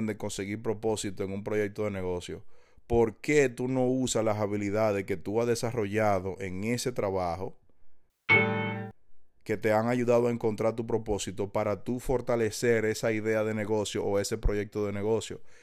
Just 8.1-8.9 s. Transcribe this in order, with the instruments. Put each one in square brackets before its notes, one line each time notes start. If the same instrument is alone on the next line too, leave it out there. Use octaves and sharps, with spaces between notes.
[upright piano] A2 G3 [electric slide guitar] D#3 F#3 A4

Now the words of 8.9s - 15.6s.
que te han ayudado a encontrar tu propósito para tú fortalecer esa idea de negocio o ese proyecto de negocio